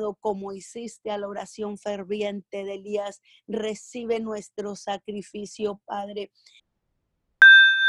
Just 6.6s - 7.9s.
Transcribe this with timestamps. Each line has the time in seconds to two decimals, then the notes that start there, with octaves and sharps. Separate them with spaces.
7.42 G6